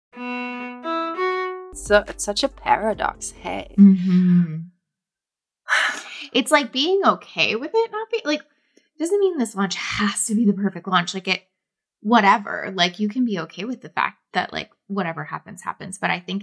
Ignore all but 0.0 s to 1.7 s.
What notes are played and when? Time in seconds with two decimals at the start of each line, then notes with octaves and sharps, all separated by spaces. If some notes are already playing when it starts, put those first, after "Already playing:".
0.16 B3
0.84 E4
1.16 F#4